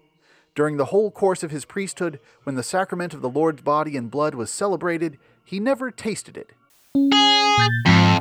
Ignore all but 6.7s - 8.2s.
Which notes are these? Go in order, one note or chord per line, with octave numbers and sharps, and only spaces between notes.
C#4
G#4
A#2 G6 A6
F2 G#2 F3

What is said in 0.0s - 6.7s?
During the whole course of his priesthood, when the sacrament of the Lord's body and blood was celebrated, he never tasted it,